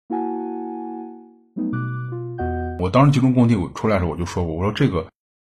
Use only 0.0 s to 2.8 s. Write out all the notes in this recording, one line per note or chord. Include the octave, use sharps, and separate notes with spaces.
A#3 E4 F#4 F#5 G#5 A5
F#3 G3 A3 B3 D#4
B2 D6 F#6
B2 F4
E2 B3 F#4 D#5 F#5 G6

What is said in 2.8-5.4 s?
我当时集中供地我出来的时候，我就说过，我说这个